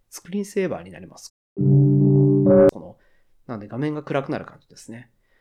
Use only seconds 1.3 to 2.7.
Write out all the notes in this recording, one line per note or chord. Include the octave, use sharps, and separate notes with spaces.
C#3 G3 D4 G4
C#3 G3 D4 G4
B2 G3 D4 G4 C#5